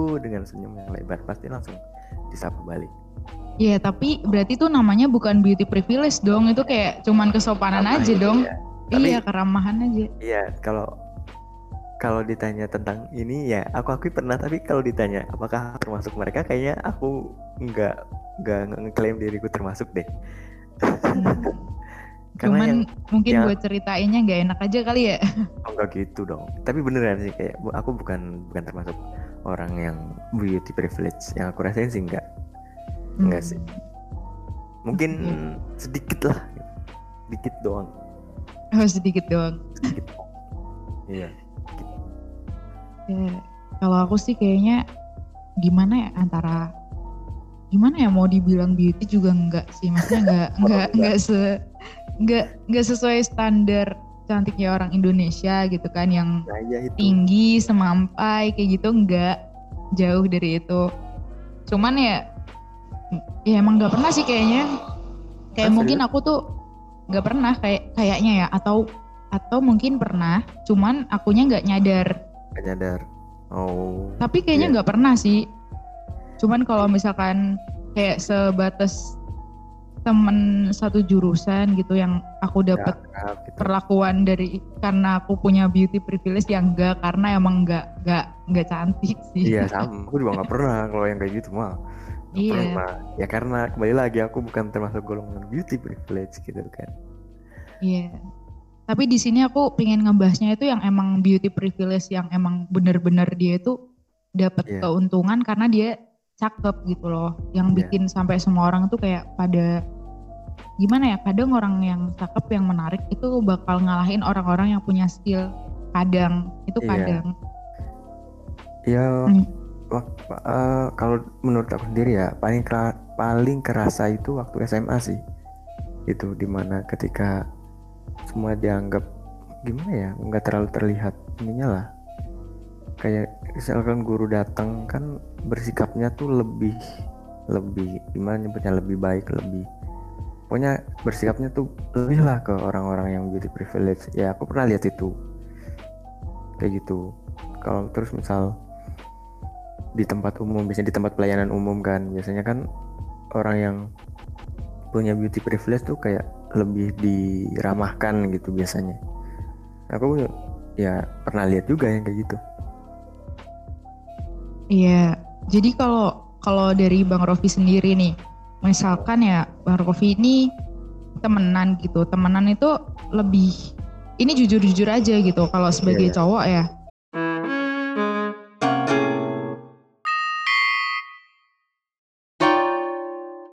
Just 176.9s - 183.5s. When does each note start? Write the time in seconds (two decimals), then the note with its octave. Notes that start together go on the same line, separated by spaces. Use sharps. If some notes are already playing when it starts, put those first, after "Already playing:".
177.14 E3
177.47 C#4
177.96 G#3
178.61 C3 A#3 C#4 F#5 A#5
178.87 A2 C3 A#3 C#4 G#4
180.05 D#6 A#6 E7
180.46 C#6 B6 C7 D7 G7
182.40 D#4 F4 C#5 D5 F5 G5